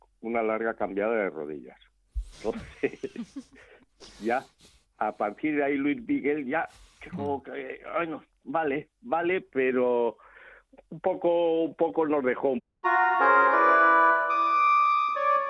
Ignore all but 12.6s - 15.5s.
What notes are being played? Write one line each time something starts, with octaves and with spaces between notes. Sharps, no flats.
F4 F#4 A#5
C#4 G#4 A#4 C5
E4 B4 D5
D6 D#6
C#5 D5